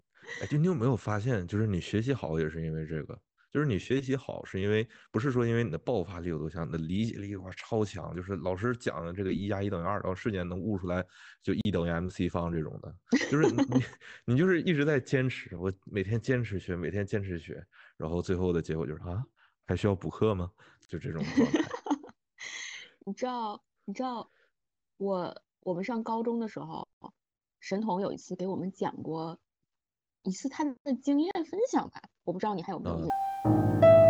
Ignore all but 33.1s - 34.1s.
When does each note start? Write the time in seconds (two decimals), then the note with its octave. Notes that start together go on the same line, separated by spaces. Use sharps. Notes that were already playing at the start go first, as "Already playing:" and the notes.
Already playing: G5
33.45 A#1 G#2 D#3
33.82 E5